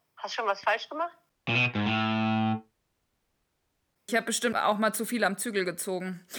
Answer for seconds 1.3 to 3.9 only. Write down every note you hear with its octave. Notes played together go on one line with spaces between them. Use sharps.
A#2
B2
G#2
A2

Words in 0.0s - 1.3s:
Hast du schon was falsch gemacht?